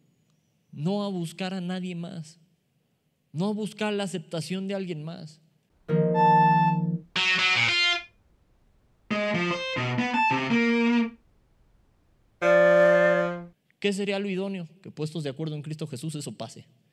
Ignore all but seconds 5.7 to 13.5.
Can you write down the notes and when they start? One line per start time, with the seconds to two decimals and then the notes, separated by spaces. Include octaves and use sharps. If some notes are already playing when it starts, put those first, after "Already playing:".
5.88 D#3 F3 A#3
6.14 A5
7.17 F#3
7.39 F#3
7.56 A#2
7.69 F4
9.11 G#3
9.34 F3
9.51 C5
9.77 B2
9.99 B3
10.14 A5
10.31 C3
10.51 A#3
12.42 F3 D5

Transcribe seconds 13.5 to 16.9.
¿Qué sería lo idóneo? Que puestos de acuerdo en Cristo Jesús eso pase.